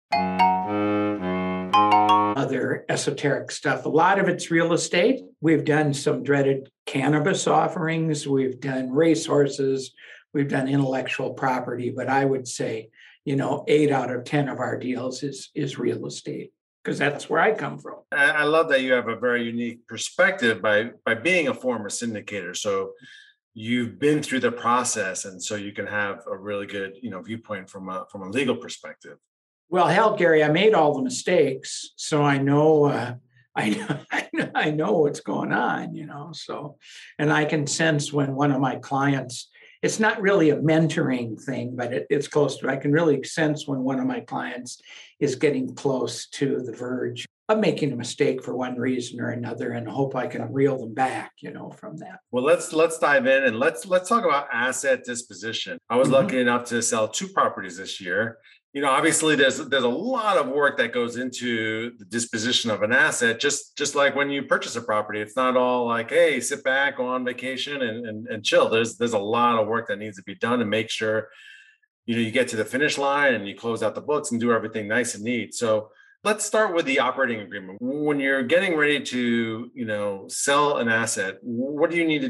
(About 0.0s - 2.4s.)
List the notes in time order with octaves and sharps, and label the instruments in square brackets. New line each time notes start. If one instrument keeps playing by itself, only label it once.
[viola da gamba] F#2 [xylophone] F5 G#5
[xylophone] F#5 A#5
[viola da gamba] G#2
F#2
[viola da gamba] G#2 [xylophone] G#5 C6
[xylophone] F#5 A#5
A#5 C#6